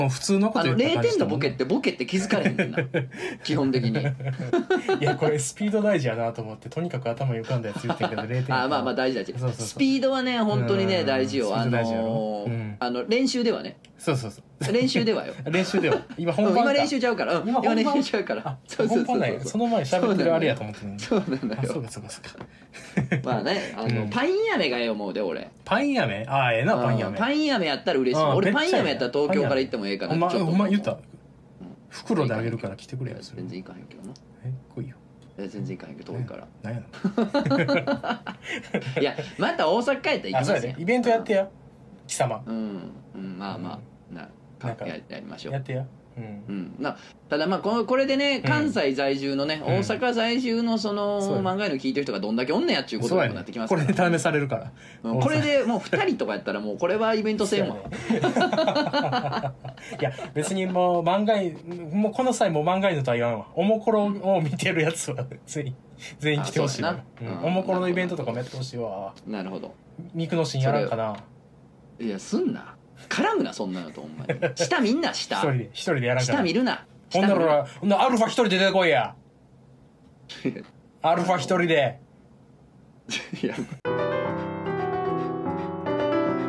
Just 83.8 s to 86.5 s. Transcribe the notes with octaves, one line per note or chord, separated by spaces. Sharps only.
E2 B2 G3 B4
D5
C5
G2 E3 G3
E2 B2 G3 G4
F#4
F#4
E2 C3 E3 F#4
F#2 E3 G3
B2 G3 D4
D4
E4
C3 F#3